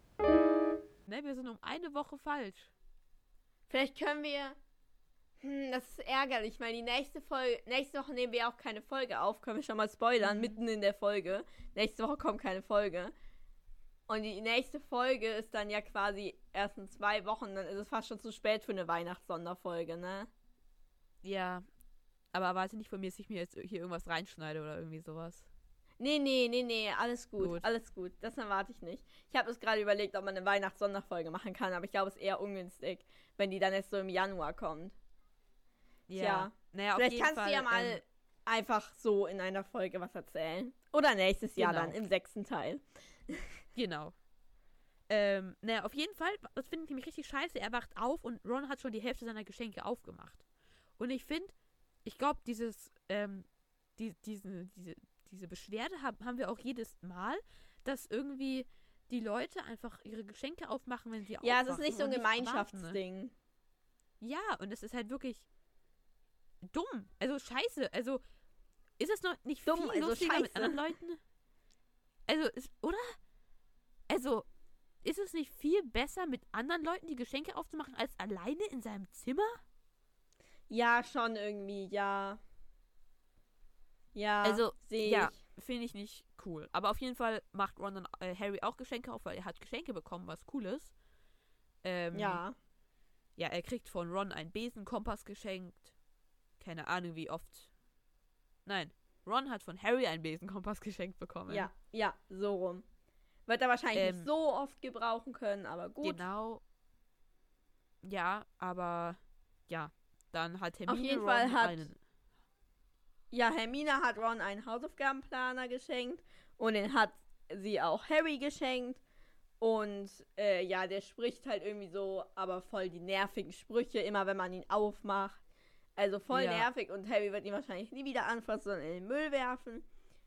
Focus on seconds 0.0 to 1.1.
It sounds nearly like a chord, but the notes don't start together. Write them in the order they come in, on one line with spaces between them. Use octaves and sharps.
G#4 D5 D#4 E4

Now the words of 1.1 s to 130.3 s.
Ne? Wir sind um eine Woche falsch. Vielleicht können wir. Hm, das ist ärgerlich, weil die nächste Folge. Nächste Woche nehmen wir auch keine Folge auf. Können wir schon mal spoilern, Mhm. mitten in der Folge. Nächste Woche kommt keine Folge. Und die nächste Folge ist dann ja quasi erst in zwei Wochen. Dann ist es fast schon zu spät für eine Weihnachtssonderfolge, ne? Ja. Aber erwarte nicht von mir, dass ich mir jetzt hier irgendwas reinschneide oder irgendwie sowas. Nee, nee, nee, nee, alles gut, Gut. alles gut. Das erwarte ich nicht. Ich habe es gerade überlegt, ob man eine Weihnachtssonderfolge machen kann, aber ich glaube, es ist eher ungünstig, wenn die dann erst so im Januar kommt. Tja. Naja, auf Vielleicht kannst Fall, du ja mal ähm, einfach so in einer Folge was erzählen. Oder nächstes Jahr Genau. dann, im sechsten Teil. Genau. Ähm, naja, auf jeden Fall, das finde ich nämlich richtig scheiße. Er wacht auf und Ron hat schon die Hälfte seiner Geschenke aufgemacht. Und ich finde, ich glaube, dieses, ähm, die, diese, diese, diese Beschwerde haben, haben wir auch jedes Mal, dass irgendwie die Leute einfach ihre Geschenke aufmachen, wenn sie Ja, es ist nicht so ein ne? Gemeinschaftsding. Ja, und es ist halt wirklich dumm. Also scheiße. Also ist es noch nicht Dumm, viel also lustiger mit scheiße. anderen Leuten? Also, ist, oder? Also, ist es nicht viel besser, mit anderen Leuten die Geschenke aufzumachen, als alleine in seinem Zimmer? Ja, schon irgendwie, ja. Ja, Also, ja, ich. finde ich nicht cool. Aber auf jeden Fall macht Ron dann äh, Harry auch Geschenke auf, weil er hat Geschenke bekommen, was cool ist. Ähm, Ja. Ja, er kriegt von Ron einen Besenkompass geschenkt. Keine Ahnung, wie oft. Nein, Ron hat von Harry einen Besenkompass geschenkt bekommen. Ja, ja, so rum. Wird er wahrscheinlich Ähm, nicht so oft gebrauchen können, aber gut. Genau. Ja, aber ja. Dann hat Hermine jeden Ron Fall hat- einen. Ja, Hermine hat Ron einen Hausaufgabenplaner geschenkt und den hat sie auch Harry geschenkt. Und äh, ja, der spricht halt irgendwie so, aber voll die nervigen Sprüche, immer wenn man ihn aufmacht. Also voll Ja. nervig und Harry wird ihn wahrscheinlich nie wieder anfassen, sondern in den Müll werfen.